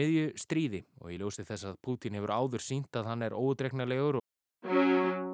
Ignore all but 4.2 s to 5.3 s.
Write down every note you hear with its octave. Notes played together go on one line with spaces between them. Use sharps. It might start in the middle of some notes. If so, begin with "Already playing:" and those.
F#3 C#4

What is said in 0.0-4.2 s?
miðju stríði og í ljósi þess að Pútín hefur áður sínt að hann er ódregnarlegur